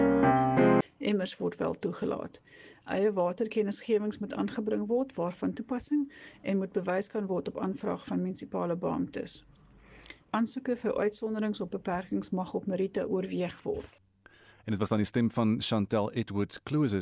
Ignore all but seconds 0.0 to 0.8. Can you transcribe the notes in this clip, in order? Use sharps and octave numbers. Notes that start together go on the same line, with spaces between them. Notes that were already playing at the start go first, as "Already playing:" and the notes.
Already playing: C2 A#3 C#4
C3
F3 G#3 C4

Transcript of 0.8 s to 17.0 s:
emmers word wel toegelaat. Eie waterkennisgewings moet aangebring word waarvan toepassing en moet bewys kan word op aanvraag van munisipale beamptes. Aansoeke vir uitsonderings op beperkings mag op meriete oorweeg word. En dit was dan die stem van Chantel Edwards Close.